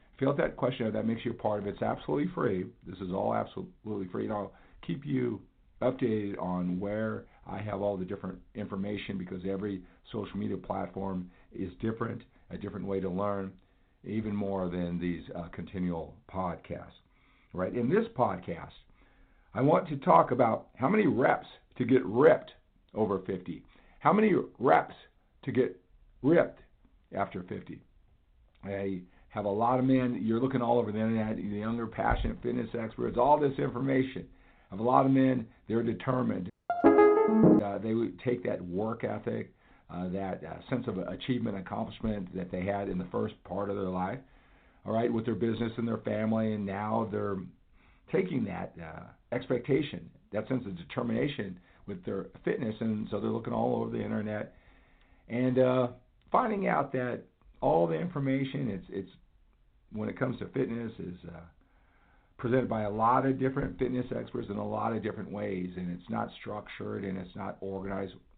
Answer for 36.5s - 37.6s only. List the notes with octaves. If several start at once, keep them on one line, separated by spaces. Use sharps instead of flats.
F5
C#4 E4 G#4
G#4
A4
A3
D#3 F3 G#3 B3